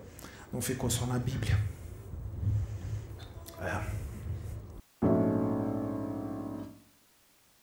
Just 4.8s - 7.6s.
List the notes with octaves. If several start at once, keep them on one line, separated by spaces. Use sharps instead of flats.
A#1 G#2 A3 C#4 F#4 E5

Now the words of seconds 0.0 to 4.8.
Não ficou só na Bíblia. É.